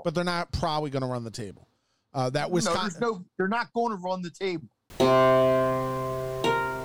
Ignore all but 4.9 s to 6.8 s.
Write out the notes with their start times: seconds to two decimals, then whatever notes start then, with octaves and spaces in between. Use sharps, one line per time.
5.00 C3
6.44 A#4